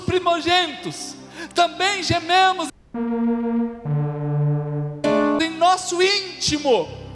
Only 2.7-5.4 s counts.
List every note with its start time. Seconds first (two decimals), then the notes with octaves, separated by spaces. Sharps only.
2.94 A#3
3.85 D3
5.04 G#3 A3 D4